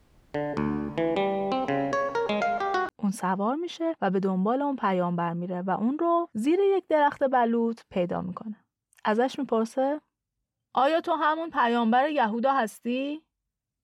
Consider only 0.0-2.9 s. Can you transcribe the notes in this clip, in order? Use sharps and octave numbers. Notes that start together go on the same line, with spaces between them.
D3
D2
E3
G3
C4
C#3
C#5
A#4
G#3
F5
G4
F#4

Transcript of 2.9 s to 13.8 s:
اون سوار میشه و به دنبال اون پیامبر میره و اون رو زیر یک درخت بلوط پیدا می‌کنه. ازش می‌پرسه آیا تو همون پیامبر یهودا هستی؟